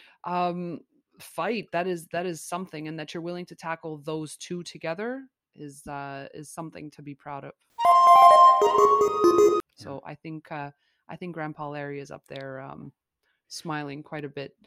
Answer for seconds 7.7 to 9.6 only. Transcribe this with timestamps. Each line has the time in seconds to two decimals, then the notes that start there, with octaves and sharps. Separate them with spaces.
7.79 A#5
7.84 F5 C6
8.07 F5
8.16 G5
8.22 F5
8.31 D#5
8.62 G#4 A#5
8.70 C6
8.78 G#4 C#6
9.01 G#4 D#6
9.24 F4
9.38 G#4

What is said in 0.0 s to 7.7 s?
um fight. That is that is something and that you're willing to tackle those two together is uh is something to be proud of.